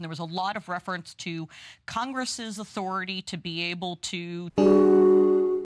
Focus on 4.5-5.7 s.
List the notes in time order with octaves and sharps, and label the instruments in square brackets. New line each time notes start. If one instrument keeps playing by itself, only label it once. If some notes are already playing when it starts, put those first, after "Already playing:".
[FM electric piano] G3 D4 G#4 [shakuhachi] F#4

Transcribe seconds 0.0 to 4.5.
And there was a lot of reference to Congress's authority to be able to